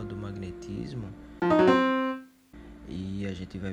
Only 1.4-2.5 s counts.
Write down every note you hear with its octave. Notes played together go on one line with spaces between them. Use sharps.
F3
D#4
F#3
C4